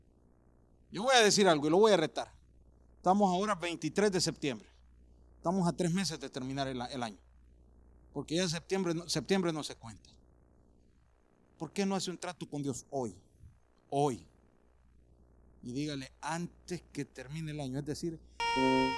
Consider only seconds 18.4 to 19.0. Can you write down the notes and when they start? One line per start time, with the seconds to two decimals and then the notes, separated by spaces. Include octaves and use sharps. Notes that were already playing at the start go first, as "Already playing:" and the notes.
Already playing: A#4
18.56 C3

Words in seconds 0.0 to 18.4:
Yo voy a decir algo y lo voy a retar. Estamos ahora 23 de septiembre. Estamos a tres meses de terminar el, año. Porque ya septiembre, septiembre no se cuenta. ¿Por qué no hace un trato con Dios hoy? Hoy. Y dígale, antes que termine el año, es decir,